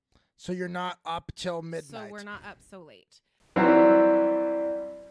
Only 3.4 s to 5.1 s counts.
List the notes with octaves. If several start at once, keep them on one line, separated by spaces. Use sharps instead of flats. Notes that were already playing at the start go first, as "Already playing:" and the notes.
E3 F#3 G3 C4 E4